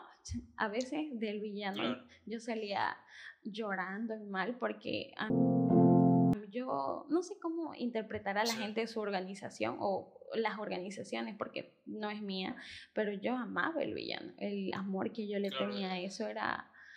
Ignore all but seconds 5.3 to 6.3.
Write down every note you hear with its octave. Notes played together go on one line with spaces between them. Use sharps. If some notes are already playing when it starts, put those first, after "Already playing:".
Already playing: C3 F3 A3 A#3 C4
C3 F3 A3